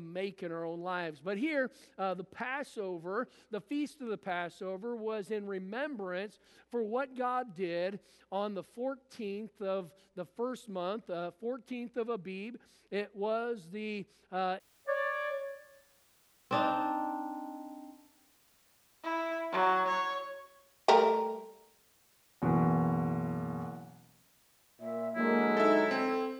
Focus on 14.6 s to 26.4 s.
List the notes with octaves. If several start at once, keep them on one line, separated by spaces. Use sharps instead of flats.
C#5 D5
C4 D4 D#4
E4
F#3
C#5
G3 A3 A#4
F#1 B2 E3
A#2 E5
D3 F#3 G#3 A#3 E4
D#4 A4 E5
C4 A4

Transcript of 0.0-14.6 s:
make in our own lives. But here, uh, the Passover, the feast of the Passover, was in remembrance for what God did on the 14th of the first month, uh, 14th of Abib. It was the uh,